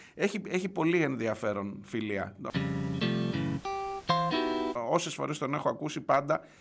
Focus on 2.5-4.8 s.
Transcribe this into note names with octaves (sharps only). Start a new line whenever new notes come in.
F2 C#3 G3
C3 F3 G3 A3
F#2 A2 C#3 E3
G4
E3 C5 F5 C6
B3 D#4 E4 F#4 G4